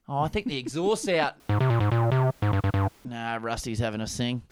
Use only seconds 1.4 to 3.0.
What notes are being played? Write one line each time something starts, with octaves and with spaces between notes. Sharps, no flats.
G#2
C3
A#2
G#2
A#2
C3
G#2
G2
G2
G2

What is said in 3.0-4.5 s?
Nah, Rusty's having a sing.